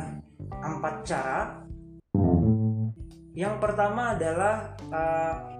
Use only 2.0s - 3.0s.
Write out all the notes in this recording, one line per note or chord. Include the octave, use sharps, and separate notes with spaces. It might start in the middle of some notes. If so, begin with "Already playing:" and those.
G2
F2
E2
A2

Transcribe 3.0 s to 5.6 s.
Yang pertama adalah uh,